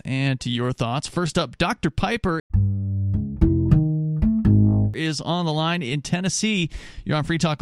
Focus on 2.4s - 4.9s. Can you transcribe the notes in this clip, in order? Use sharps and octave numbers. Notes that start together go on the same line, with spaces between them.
G2
C#2
F1 E4
D#3
A3
G#1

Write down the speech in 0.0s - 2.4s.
and to your thoughts. First up, Dr. Piper